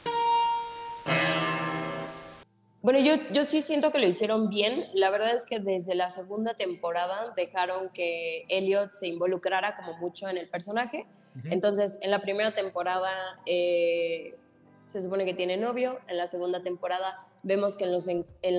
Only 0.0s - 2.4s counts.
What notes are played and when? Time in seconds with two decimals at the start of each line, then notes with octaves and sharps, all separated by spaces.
0.06 A#4
1.06 D#2 C3 E3